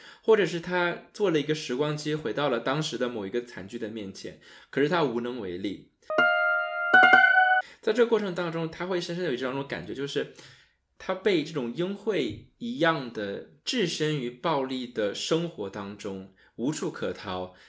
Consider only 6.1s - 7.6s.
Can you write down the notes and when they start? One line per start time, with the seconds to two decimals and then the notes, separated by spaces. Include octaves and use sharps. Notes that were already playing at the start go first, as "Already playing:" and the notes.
Already playing: D#5
6.18 F5
6.93 F#5
7.03 F5
7.13 F#5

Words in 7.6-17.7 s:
在这个过程当中，他会深深的有这样一种感觉，就是他被这种英惠一样的置身于暴力的生活当中，无处可逃，